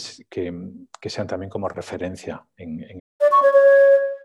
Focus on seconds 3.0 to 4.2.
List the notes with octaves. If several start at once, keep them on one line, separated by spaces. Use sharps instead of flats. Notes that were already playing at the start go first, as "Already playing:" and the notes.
D5
C#6
C#5
C#5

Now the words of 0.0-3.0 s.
sean también como referencia en,